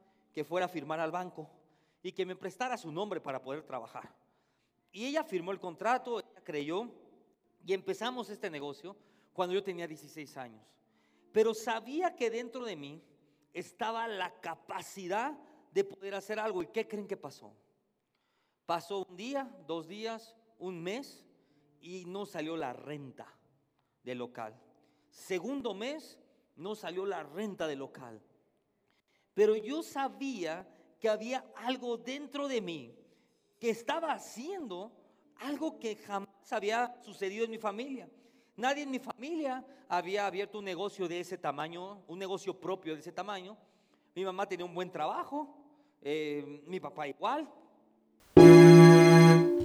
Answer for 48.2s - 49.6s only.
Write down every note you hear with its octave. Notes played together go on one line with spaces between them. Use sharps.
E3 D4 F4 F#4 G#5 C7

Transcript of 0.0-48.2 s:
que fuera a firmar al banco y que me prestara su nombre para poder trabajar. Y ella firmó el contrato, ella creyó y empezamos este negocio cuando yo tenía 16 años. Pero sabía que dentro de mí estaba la capacidad de poder hacer algo. ¿Y qué creen que pasó? Pasó un día, dos días, un mes y no salió la renta del local. Segundo mes, no salió la renta del local. Pero yo sabía que había algo dentro de mí que estaba haciendo algo que jamás había sucedido en mi familia. Nadie en mi familia había abierto un negocio de ese tamaño, un negocio propio de ese tamaño. Mi mamá tenía un buen trabajo, eh, mi papá igual,